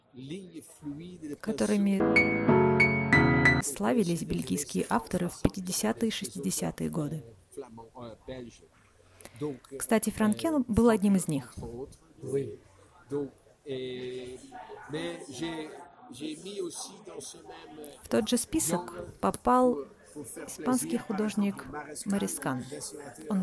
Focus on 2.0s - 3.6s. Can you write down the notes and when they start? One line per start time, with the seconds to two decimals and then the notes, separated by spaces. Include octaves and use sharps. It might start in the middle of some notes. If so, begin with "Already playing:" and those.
Already playing: A1 A2 G#3 B3
2.16 C#7
2.47 F#2 C#3 F#3 A3
2.80 C#7
3.13 E1 E2 C#3 B6
3.45 B6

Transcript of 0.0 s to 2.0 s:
которыми